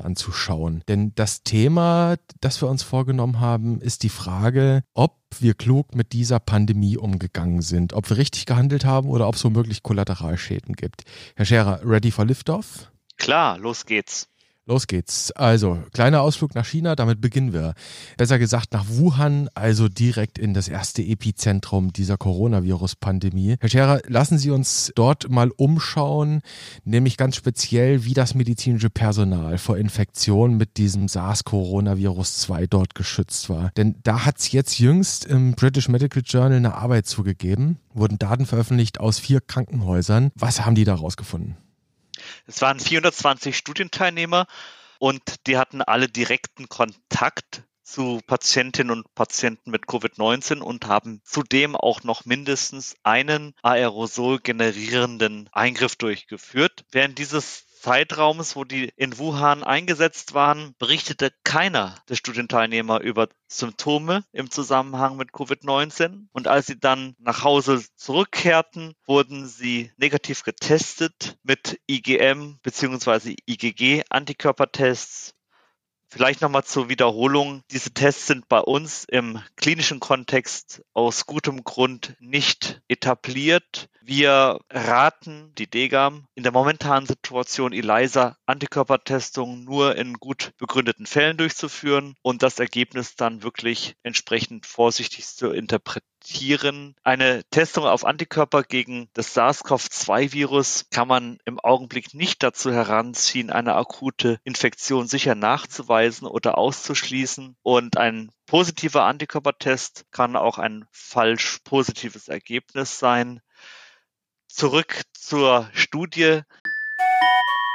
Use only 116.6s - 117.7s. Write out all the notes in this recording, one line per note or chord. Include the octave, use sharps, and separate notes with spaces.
A6
F#5
B5 A#6 G7
C#6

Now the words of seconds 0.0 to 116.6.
anzuschauen. Denn das Thema, das wir uns vorgenommen haben, ist die Frage, ob wir klug mit dieser Pandemie umgegangen sind, ob wir richtig gehandelt haben oder ob es womöglich Kollateralschäden gibt. Herr Scherer, ready for liftoff? Klar, los geht's. Los geht's. Also, kleiner Ausflug nach China, damit beginnen wir. Besser gesagt nach Wuhan, also direkt in das erste Epizentrum dieser Coronavirus-Pandemie. Herr Scherer, lassen Sie uns dort mal umschauen, nämlich ganz speziell, wie das medizinische Personal vor Infektion mit diesem SARS-Coronavirus 2 dort geschützt war. Denn da hat's jetzt jüngst im British Medical Journal eine Arbeit zugegeben, wurden Daten veröffentlicht aus vier Krankenhäusern. Was haben die da rausgefunden? Es waren 420 Studienteilnehmer und die hatten alle direkten Kontakt zu Patientinnen und Patienten mit Covid-19 und haben zudem auch noch mindestens einen Aerosol generierenden Eingriff durchgeführt. Während dieses Zeitraums, wo die in Wuhan eingesetzt waren, berichtete keiner der Studienteilnehmer über Symptome im Zusammenhang mit Covid-19. Und als sie dann nach Hause zurückkehrten, wurden sie negativ getestet mit IgM bzw. IgG-Antikörpertests Vielleicht nochmal zur Wiederholung. Diese Tests sind bei uns im klinischen Kontext aus gutem Grund nicht etabliert. Wir raten die DGAM in der momentanen Situation ELISA Antikörpertestung nur in gut begründeten Fällen durchzuführen und das Ergebnis dann wirklich entsprechend vorsichtig zu interpretieren Tieren. Eine Testung auf Antikörper gegen das SARS-CoV-2-Virus kann man im Augenblick nicht dazu heranziehen, eine akute Infektion sicher nachzuweisen oder auszuschließen. Und ein positiver Antikörpertest kann auch ein falsch positives Ergebnis sein. Zurück zur Studie.